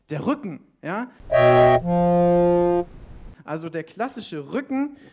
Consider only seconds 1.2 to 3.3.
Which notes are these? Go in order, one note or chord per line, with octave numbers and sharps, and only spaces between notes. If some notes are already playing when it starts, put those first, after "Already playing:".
B2 C#5 D#5 E5 G5
F3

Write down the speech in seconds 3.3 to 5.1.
Also der klassische Rücken.